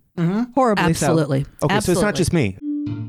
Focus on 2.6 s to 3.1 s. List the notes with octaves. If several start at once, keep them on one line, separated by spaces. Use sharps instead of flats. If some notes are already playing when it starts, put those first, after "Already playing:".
Already playing: D4
A2